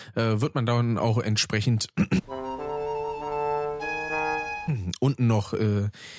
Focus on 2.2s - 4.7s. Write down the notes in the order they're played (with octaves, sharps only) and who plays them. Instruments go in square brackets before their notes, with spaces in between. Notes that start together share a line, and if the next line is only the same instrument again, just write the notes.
[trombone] C3 [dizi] B5
[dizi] A#5
[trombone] D3 [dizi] A5
[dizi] A#5
A5
A#5
A5
A#5
A5
[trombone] D3 [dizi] A#5
[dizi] A5
[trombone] D#3 [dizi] G#5
[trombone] D#3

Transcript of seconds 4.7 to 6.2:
unten noch, äh,